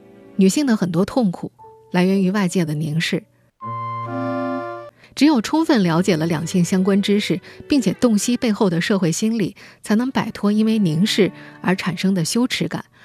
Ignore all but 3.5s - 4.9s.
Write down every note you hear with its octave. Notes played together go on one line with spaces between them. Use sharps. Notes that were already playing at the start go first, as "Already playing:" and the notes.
A#2 C6
C4 F4 D5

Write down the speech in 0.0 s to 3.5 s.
女性的很多痛苦来源于外界的凝视，